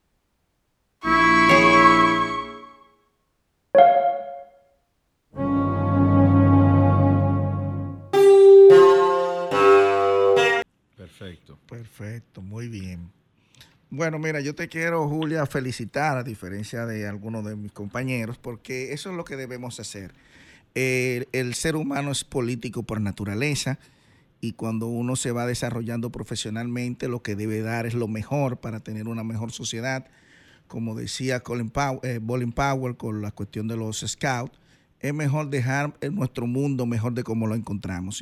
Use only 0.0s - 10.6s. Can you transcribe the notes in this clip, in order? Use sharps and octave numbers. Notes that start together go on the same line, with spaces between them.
A#1 E4 C#6
G#4 C#5
C#5 F5
G1 D#3 F3 C#4
G4
F3
G2
A#3